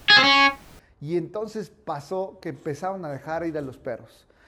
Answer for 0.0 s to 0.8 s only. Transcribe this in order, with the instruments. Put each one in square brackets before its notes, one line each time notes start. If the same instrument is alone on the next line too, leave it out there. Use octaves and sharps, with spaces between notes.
[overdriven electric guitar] G#4
C4
C#4